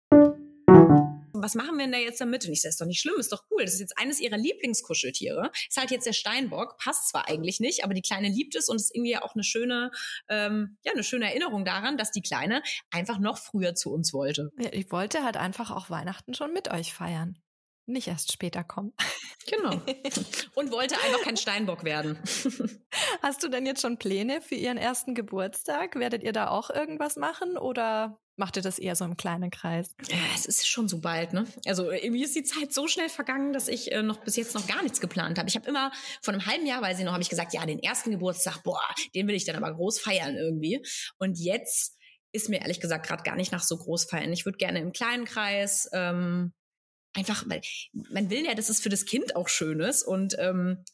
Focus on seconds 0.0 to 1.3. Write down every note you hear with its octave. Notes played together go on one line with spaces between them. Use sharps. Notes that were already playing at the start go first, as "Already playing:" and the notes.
D4
F#3
E3
D3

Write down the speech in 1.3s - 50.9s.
was machen wir denn da jetzt damit? Und ich sage, ist doch nicht schlimm, ist doch cool. Das ist jetzt eines ihrer Lieblingskuscheltiere. Ist halt jetzt der Steinbock, passt zwar eigentlich nicht, aber die Kleine liebt es und ist irgendwie auch eine schöne, ähm, ja, eine schöne Erinnerung daran, dass die Kleine einfach noch früher zu uns wollte. Ja, ich wollte halt einfach auch Weihnachten schon mit euch feiern nicht erst später kommen. Genau. Und wollte einfach kein Steinbock werden. Hast du denn jetzt schon Pläne für Ihren ersten Geburtstag? Werdet ihr da auch irgendwas machen oder macht ihr das eher so im kleinen Kreis? Ja, es ist schon so bald, ne? Also irgendwie ist die Zeit so schnell vergangen, dass ich äh, noch bis jetzt noch gar nichts geplant habe. Ich habe immer vor einem halben Jahr, weiß ich noch, habe ich gesagt, ja, den ersten Geburtstag, boah, den will ich dann aber groß feiern irgendwie. Und jetzt ist mir ehrlich gesagt gerade gar nicht nach so groß feiern. Ich würde gerne im kleinen Kreis ähm, einfach, weil man will ja, dass es für das Kind auch schön ist. Und ähm,